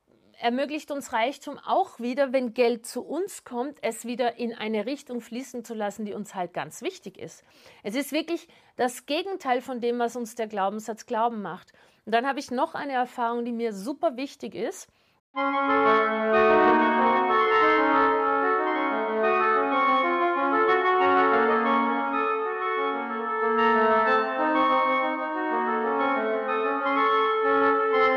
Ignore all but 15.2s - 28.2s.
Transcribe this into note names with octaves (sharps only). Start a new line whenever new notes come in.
C#4 C6
C#4 C#6
A4 C6
A3 C#6
A3
A3
F#4 D#6
D#4
A#3
F#4 C#6
C4
C#6
F#4
A4 C#6
C6
A4 A#5
D#4 C6
C#4
A4
C#4
A4
F#4
D#4
C6
C#4 C#6
A3
A3
F#4 D#6
A4
C#4
C4 C#6
C4
F4
F4
C#4
A4
F#4 C#6
F#4 C#6
C#4 A#5
A4 F#5
A#3 F5
A#3 D#5
C#4 C#6
C#4
C#4
A4 D#6
A4
F#4
A4 C#6
C#4
A#3
A4
A4
A#3
A4 A#5
A3
A4
C4 A5
C4
D#4
C4 C#6
C4
C4
D#4
D#4
F#4
A#3
A4
C#4
C4 C#6
A3
C4
A4 D#6
C#4
C#4
C6
A4 C#6
A4
A4
C#4
A4
A4
C4 C6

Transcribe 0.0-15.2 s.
ermöglicht uns Reichtum auch wieder, wenn Geld zu uns kommt, es wieder in eine Richtung fließen zu lassen, die uns halt ganz wichtig ist. Es ist wirklich das Gegenteil von dem, was uns der Glaubenssatz Glauben macht. Und dann habe ich noch eine Erfahrung, die mir super wichtig ist.